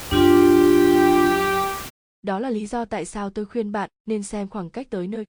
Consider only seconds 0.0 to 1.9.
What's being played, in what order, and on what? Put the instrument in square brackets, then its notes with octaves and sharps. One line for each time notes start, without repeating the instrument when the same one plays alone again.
[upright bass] F#2 [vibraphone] D4 F4 C6 [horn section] G4